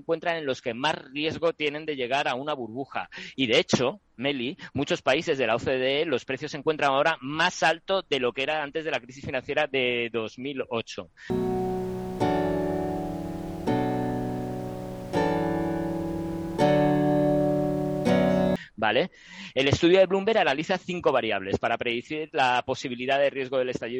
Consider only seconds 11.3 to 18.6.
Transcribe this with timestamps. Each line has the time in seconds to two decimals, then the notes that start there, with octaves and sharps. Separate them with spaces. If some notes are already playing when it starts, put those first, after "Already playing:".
Already playing: B2 F#3 A3 F#4
12.20 F#2 E3 D4 F#4 A4
13.67 B2 F#3 D4 A4
15.13 F#2 E3 D4 A4
16.59 D3 F#3 D4 A4
18.05 F#2 D3 F#3 B3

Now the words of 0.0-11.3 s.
encuentran en los que más riesgo tienen de llegar a una burbuja. Y de hecho, Meli, muchos países de la OCDE los precios se encuentran ahora más alto de lo que era antes de la crisis financiera de 2008,